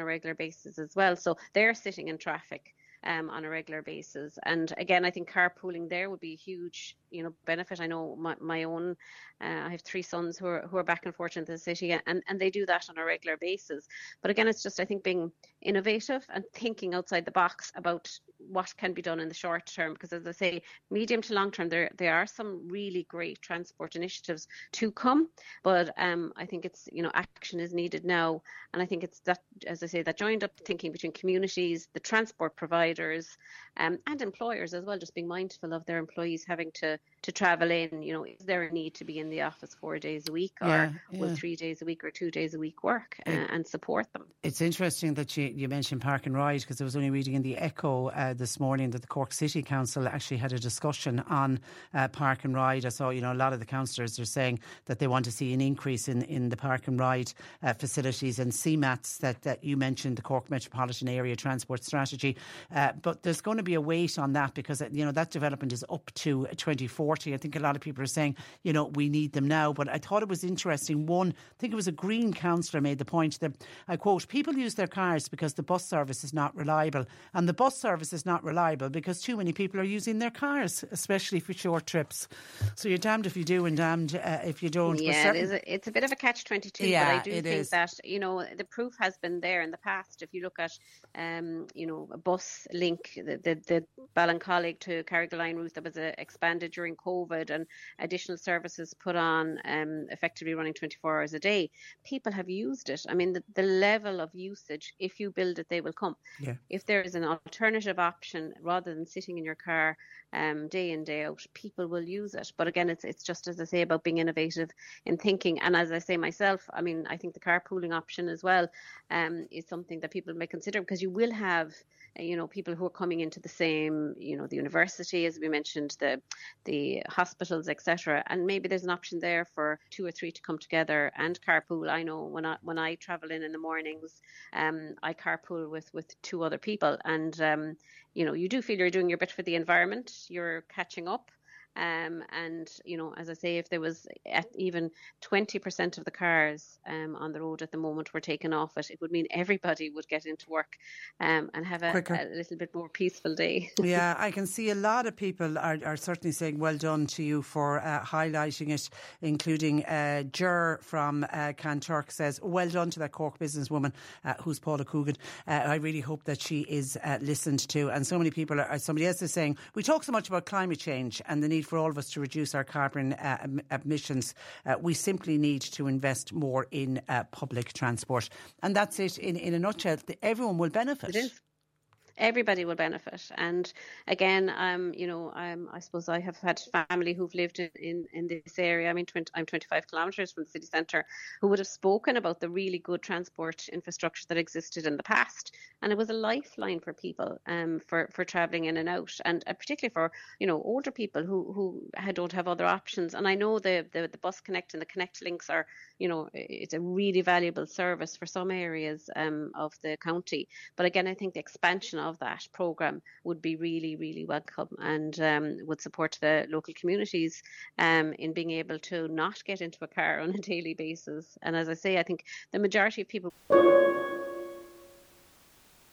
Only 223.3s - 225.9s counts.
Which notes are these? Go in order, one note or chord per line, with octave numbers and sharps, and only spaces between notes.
F4 C#5 D5